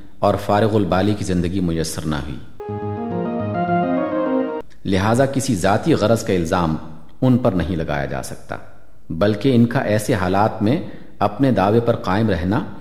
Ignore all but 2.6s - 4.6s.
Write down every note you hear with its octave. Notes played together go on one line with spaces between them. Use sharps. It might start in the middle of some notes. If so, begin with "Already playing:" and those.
Already playing: G#4
G#2
G#2
A#3
F3 A#4
A#3 D#5
G#2 D#5
F3 F5
F3 F5
C4 D#5
D#4 C#5
D#4 C5
C4 A#4
D#4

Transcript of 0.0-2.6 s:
اور فارغ البالی کی زندگی میسر نہ ہوئی۔